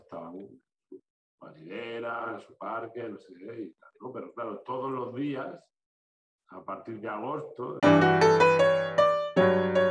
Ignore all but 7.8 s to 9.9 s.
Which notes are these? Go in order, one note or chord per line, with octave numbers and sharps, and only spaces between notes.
G2 E3 D4
F#4
A4
B4
C#5
D5
G2 F#3 C#5
C#5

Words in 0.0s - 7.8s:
estaban en su en su parque, no sé qué, y tal, ¿no? Pero, claro, todos los días a partir de agosto,